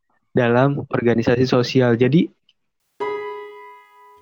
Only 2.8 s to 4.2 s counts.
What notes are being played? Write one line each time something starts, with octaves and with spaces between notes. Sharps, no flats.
G#4 B5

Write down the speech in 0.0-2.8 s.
dalam organisasi sosial. Jadi